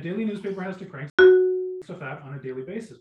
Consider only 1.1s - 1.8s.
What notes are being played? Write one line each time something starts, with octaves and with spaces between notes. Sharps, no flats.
F#4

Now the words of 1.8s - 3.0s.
stuff out on a daily basis,